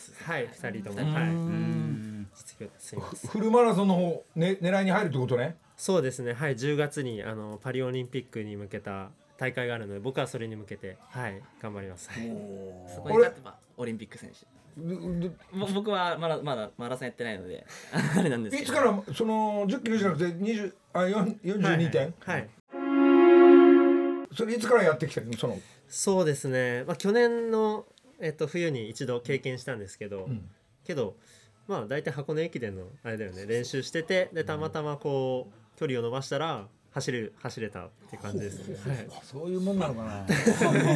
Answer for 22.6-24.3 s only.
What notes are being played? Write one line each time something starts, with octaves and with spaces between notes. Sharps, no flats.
C#4 E4 F4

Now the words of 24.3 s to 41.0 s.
それいつからやってきてるの？その。そうですね、まあ、去年の、えっと、冬に一度経験したんですけど、けどまあ大体箱根駅伝のあれだよね。練習しててでたまたまこう距離を伸ばしたら走る走れたって感じです。ね、はい、そういうもんなのかな。